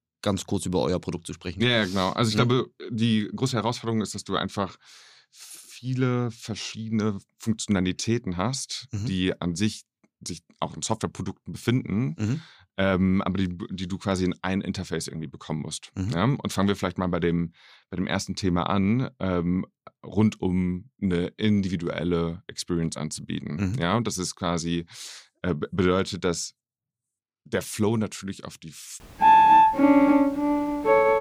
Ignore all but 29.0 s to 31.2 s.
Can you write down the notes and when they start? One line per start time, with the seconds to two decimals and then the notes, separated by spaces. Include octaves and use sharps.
29.21 G#5 A5
29.75 C#4 D4
30.35 D4
30.84 A4 C#5